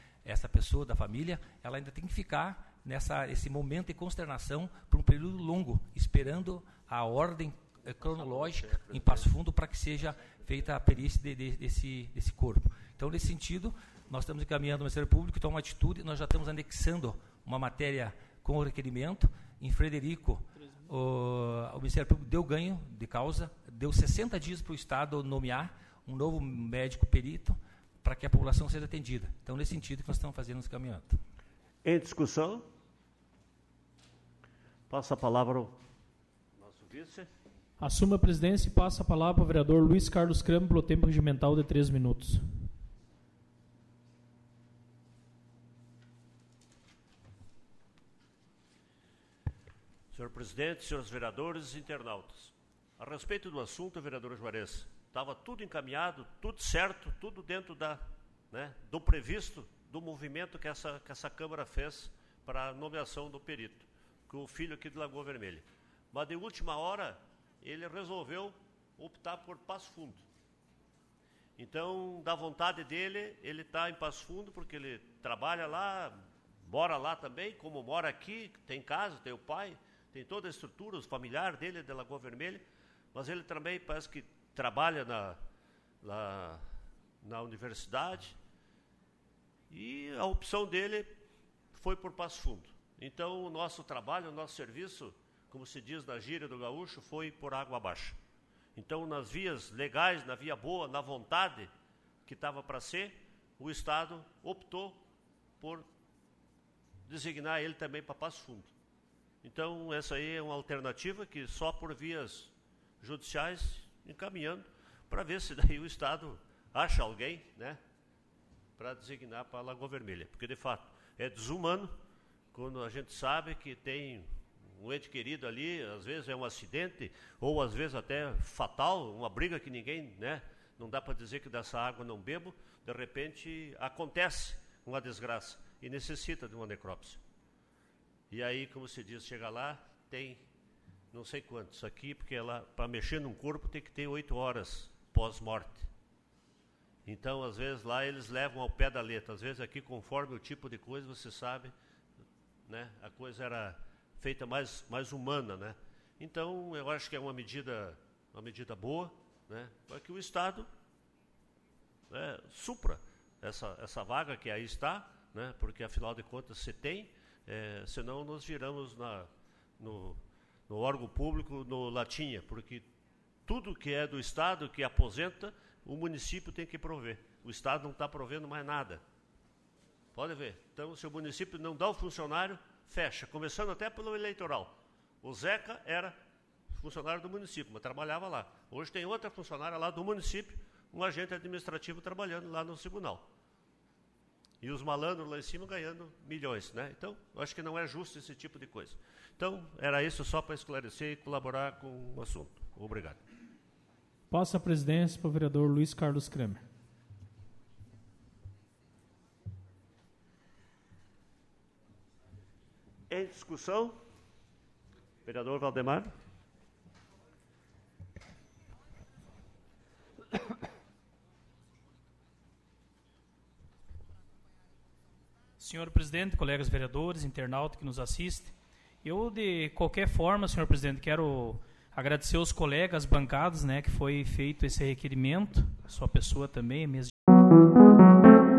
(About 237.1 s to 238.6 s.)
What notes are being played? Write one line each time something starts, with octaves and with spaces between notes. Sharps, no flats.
F#3 B3
E3
G#3 B3
F#3
A3 C4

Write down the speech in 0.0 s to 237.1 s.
essa pessoa da família, ela ainda tem que ficar nessa esse momento de consternação por um período longo, esperando a ordem cronológica em Passo Fundo para que seja feita a perícia de, de, desse, desse corpo. Então, nesse sentido, nós estamos encaminhando o Ministério Público, então uma atitude, nós já estamos anexando uma matéria com o requerimento. Em Frederico, o, o Ministério Público deu ganho de causa, deu 60 dias para o Estado nomear um novo médico perito para que a população seja atendida. Então, nesse sentido que nós estamos fazendo esse caminhamento. Em discussão, passa a palavra ao nosso vice. Assuma a presidência e passa a palavra para o vereador Luiz Carlos Cramo pelo tempo regimental de três minutos. Senhor presidente, senhores vereadores e internautas, a respeito do assunto, vereador Juarez, estava tudo encaminhado, tudo certo, tudo dentro da, né, do previsto do movimento que essa, que essa Câmara fez para a nomeação do perito, com o filho aqui de Lagoa Vermelha. Mas de última hora, ele resolveu optar por Passo Fundo. Então, da vontade dele, ele está em Passo Fundo, porque ele trabalha lá, mora lá também, como mora aqui, tem casa, tem o pai, tem toda a estrutura, os familiares dele é de Lagoa Vermelha, mas ele também parece que trabalha na, na, na universidade, e a opção dele foi por Passo Fundo. Então, o nosso trabalho, o nosso serviço como se diz na gíria do gaúcho, foi por água abaixo. Então, nas vias legais, na via boa, na vontade que estava para ser, o Estado optou por designar ele também para Passo Fundo. Então, essa aí é uma alternativa que só por vias judiciais encaminhando para ver se daí o Estado acha alguém, né, para designar para a Lagoa Vermelha. Porque, de fato, é desumano quando a gente sabe que tem um ente querido ali, às vezes é um acidente, ou às vezes até fatal, uma briga que ninguém, né? Não dá para dizer que dessa água não bebo, de repente acontece uma desgraça e necessita de uma necrópsia. E aí, como se diz, chega lá, tem não sei quantos aqui, porque ela, para mexer num corpo, tem que ter oito horas pós-morte. Então, às vezes, lá eles levam ao pé da letra. Às vezes, aqui, conforme o tipo de coisa, você sabe, né, a coisa era feita mais, mais humana, né? Então, eu acho que é uma medida, uma medida boa, né? Para que o Estado né, supra essa, essa vaga que aí está, né? Porque, afinal de contas, se tem, é, senão nós viramos na, no, no órgão público no latinha, porque tudo que é do Estado, que aposenta, o município tem que prover. O Estado não está provendo mais nada. Pode ver. Então, se o município não dá o funcionário, fecha, começando até pelo eleitoral. O Zeca era funcionário do município, mas trabalhava lá. Hoje tem outra funcionária lá do município, um agente administrativo trabalhando lá no tribunal. E os malandros lá em cima ganhando milhões, né? Então, acho que não é justo esse tipo de coisa. Então, era isso só para esclarecer e colaborar com o assunto. Obrigado. Passa a presidência para o vereador Luiz Carlos Kramer. Em discussão, vereador Valdemar. Senhor presidente, colegas vereadores, internauta que nos assiste, eu de qualquer forma, senhor presidente, quero agradecer aos colegas bancados, né, que foi feito esse requerimento, sua pessoa também, a mesa